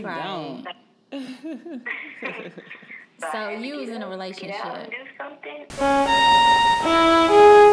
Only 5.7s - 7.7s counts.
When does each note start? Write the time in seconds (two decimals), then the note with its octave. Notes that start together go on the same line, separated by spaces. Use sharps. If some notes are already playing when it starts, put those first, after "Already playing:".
5.80 C#4
6.09 A#5
6.84 E4
7.32 G#4